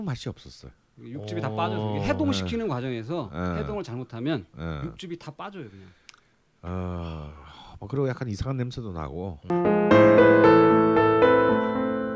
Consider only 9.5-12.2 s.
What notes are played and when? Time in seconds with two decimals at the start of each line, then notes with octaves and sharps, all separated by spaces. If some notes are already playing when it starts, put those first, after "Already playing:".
Already playing: F3
9.65 G#3
9.91 A2 C5
10.17 A2 B4
10.44 E3 A4
10.70 A3
10.96 A2 A4
11.22 C4 B4
11.49 A3
11.75 C4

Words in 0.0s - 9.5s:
맛이 없었어요. 육즙이 다 어. 빠져서 이게 해동시키는 과정에서 예. 해동을 잘못하면 예. 육즙이 다 빠져요 그냥. 어, 뭐 그리고 약간 이상한 냄새도 나고.